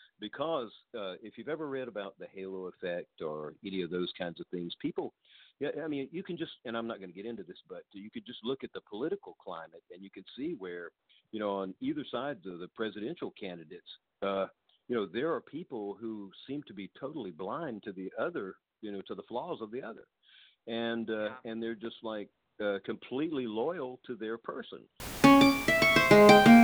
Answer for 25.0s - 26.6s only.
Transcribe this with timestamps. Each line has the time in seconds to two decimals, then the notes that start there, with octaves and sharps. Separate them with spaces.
25.24 C#4
25.41 D6
25.68 E5
25.82 C#6
25.96 C5
26.11 G#3
26.29 G5
26.46 A#3